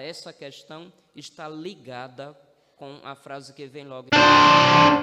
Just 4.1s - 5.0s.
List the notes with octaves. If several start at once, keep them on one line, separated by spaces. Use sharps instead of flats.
D4 C5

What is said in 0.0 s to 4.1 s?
essa questão está ligada com a frase que vem logo